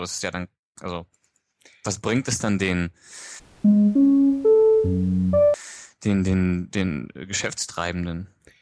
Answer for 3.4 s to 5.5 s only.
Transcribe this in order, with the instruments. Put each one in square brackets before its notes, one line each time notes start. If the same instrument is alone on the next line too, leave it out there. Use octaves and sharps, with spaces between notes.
[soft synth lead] G#3
C#4
A4
F#2
D5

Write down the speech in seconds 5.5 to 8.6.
den, den, den Geschäftstreibenden?